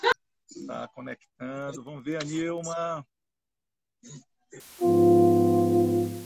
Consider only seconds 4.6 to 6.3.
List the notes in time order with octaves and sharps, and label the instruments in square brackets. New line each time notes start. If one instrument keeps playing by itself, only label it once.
[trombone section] G#2 F3 B3 F4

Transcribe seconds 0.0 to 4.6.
Está conectando. Vamos ver a Nilma.